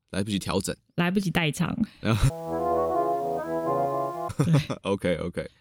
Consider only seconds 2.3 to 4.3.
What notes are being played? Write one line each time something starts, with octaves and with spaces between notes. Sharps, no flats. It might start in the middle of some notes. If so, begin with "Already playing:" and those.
Already playing: E3
E2
E4
F4
E3
F#4
F#4
C#3 F4
E2
D#4
E2 E4
C#3 F4
E3
E3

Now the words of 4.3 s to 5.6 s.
OK OK。